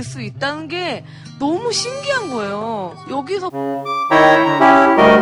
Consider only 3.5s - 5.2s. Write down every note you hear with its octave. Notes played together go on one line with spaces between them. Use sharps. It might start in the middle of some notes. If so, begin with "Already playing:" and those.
C#3
D6
D#3 E4 C#5 E5 G5 A#5
D3 A#5
C#4 E4 G4
D2 G3 A3 F#4 A#4 D#5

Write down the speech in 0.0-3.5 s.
수 있다는 게 너무 신기한 거예요. 여기서